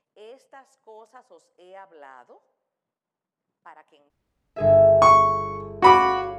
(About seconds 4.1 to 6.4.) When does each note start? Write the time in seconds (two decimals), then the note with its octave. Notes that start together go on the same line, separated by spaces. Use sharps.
4.56 G1 G#4 E5
5.02 C#6
5.82 F#4 C#5 F5 B5 D6